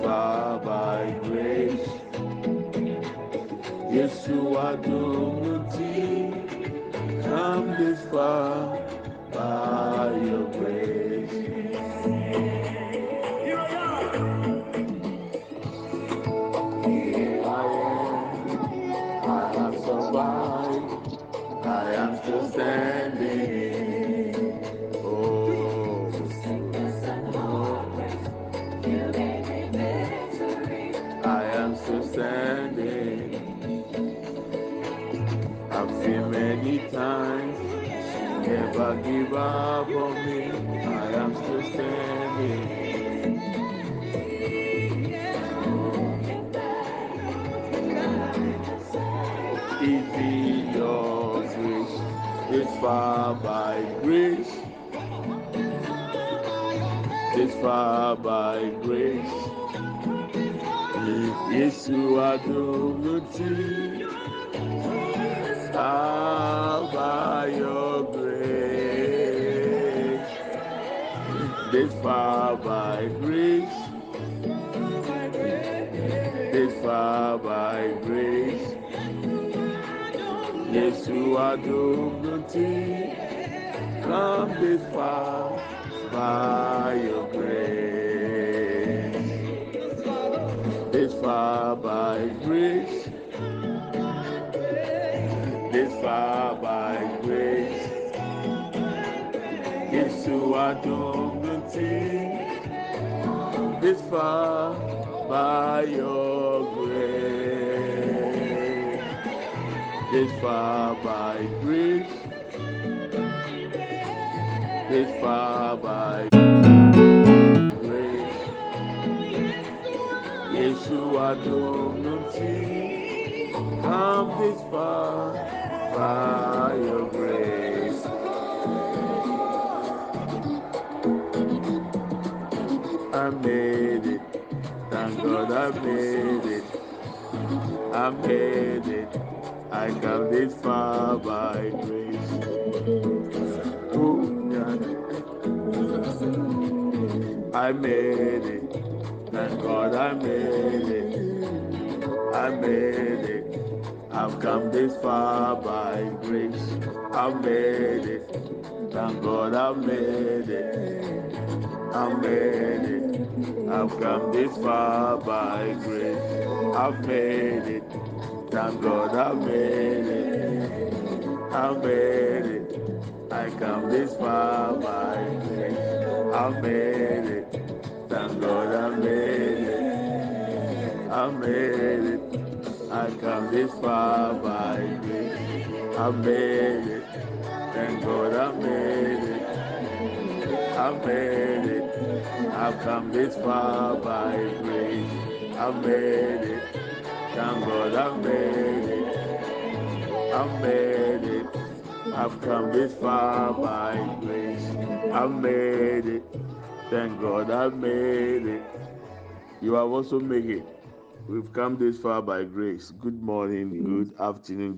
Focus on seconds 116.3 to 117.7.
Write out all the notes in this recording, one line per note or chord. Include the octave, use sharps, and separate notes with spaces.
B2 A3 C#4
A2 F#3 B3
F#3 B3 F#4 A4
B2 A3 C#4 G4
E3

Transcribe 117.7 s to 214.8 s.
grace. Yesu adumuti. Come this far by your grace. I made it. I made it. I come this far by grace. Oh, yeah. I made it. Thank God I made it. I made it. I've come this far by grace. I made it. Thank God I made it. I made it. I've come this far by grace. I've made it. Thank God I made it. I've made it. I come this far by grace. I've made it. Thank God I made it. I've made it. I come this far by grace. I made it. Thank God I made it. I've made it. I've come this far by grace. I've made it. Thank God I've made it. I've made it. I've come this far by grace. I've made it. Thank God I've made it. You have also made it. We've come this far by grace. Good morning, good afternoon,